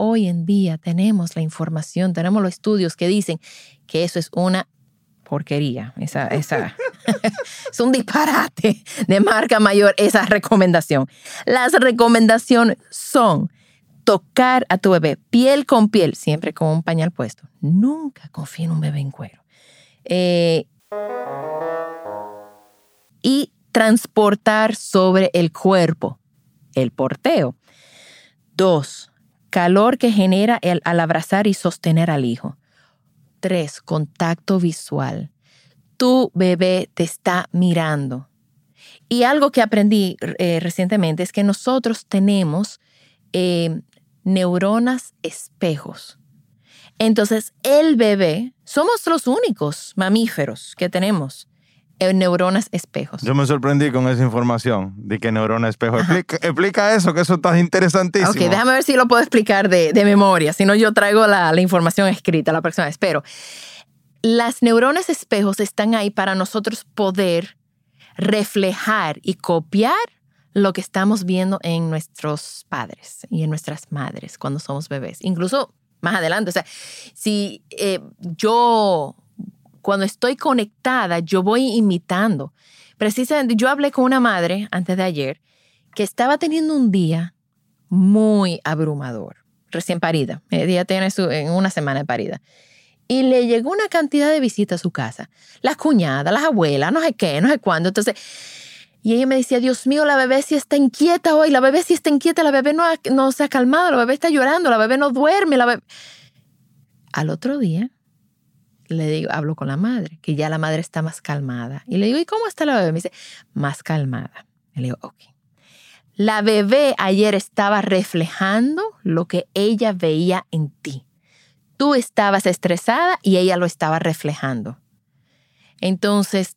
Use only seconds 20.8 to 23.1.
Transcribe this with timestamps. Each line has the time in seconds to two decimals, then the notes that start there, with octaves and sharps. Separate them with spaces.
20.92 G#3
21.09 B3
21.26 C#3
21.42 D#3
21.60 E3
22.05 G#2